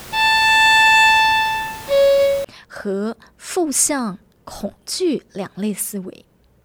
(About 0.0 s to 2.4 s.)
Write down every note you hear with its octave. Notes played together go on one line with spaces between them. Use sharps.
A5
C#5